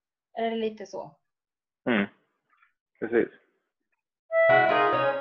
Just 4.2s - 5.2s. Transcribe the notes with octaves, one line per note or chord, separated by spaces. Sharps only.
E5
G#3 E4 F#4
D#4 F4 G#4 A#4
C#4 C#5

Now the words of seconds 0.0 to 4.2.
Är det lite så? Mm. Precis.